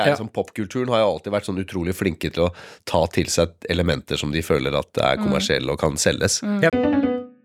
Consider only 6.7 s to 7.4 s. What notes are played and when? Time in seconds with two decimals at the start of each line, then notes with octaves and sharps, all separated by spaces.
6.73 B3
6.83 D4
6.93 C#4
7.03 B3